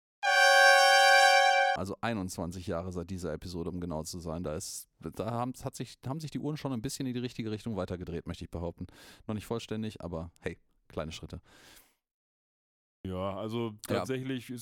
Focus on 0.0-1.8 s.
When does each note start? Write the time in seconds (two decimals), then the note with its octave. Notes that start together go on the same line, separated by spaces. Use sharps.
0.24 C#5 F#5 G5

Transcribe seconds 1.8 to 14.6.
Also 21 Jahre seit dieser Episode, um genau zu sein. Da ist, da haben, hat sich, haben sich die Uhren schon ein bisschen in die richtige Richtung weitergedreht, möchte ich behaupten. Noch nicht vollständig, aber hey, kleine Schritte. Ja, also tatsächlich ja.